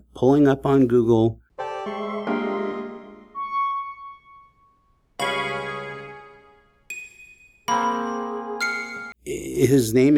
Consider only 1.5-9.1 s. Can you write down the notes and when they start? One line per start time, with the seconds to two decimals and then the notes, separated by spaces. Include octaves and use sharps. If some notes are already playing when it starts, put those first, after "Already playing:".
1.59 G4 A4 C5 D5 G5
1.86 G#3 E5 C6 C#6
2.27 A#3 D4 F4 G4 D#5
3.34 C#6
5.19 C#2 G3 C#4 G#4 F5 B5 C#6
6.90 D#7
7.68 A#3 C4 G#4 B5
8.61 F6 C7 C#7